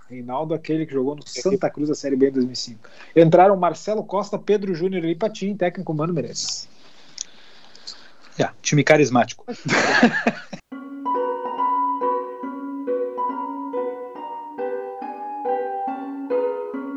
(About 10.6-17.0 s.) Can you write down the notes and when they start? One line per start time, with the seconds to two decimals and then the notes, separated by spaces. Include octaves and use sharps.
10.72 C#4
11.05 B5
11.14 F#4 B4 A#5
11.45 A#5
11.58 C#4 B5
12.01 F#4 B4 B5
12.43 C#4
12.87 F#4 B4
13.18 B5
13.29 C#4 A#5
13.73 F#4 B4
14.15 D4 A#5
14.58 G4 B4 A5
15.01 D4 G#5
15.45 G4 B4 G5
15.87 C#4 A5
16.30 F4 G#4 B4 A#5
16.74 C#4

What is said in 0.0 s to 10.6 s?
Reinaldo, aquele que jogou no Santa Cruz da Série B em 2005. Entraram Marcelo Costa, Pedro Júnior e Patim, técnico Mano Menezes. É, time carismático.